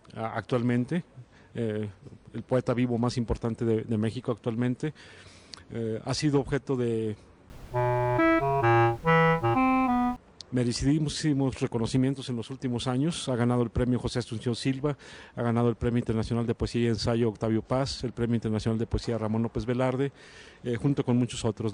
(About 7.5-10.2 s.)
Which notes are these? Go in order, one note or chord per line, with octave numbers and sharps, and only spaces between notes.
B2
E4
C#3
A#2
E3
A#2
C4
B3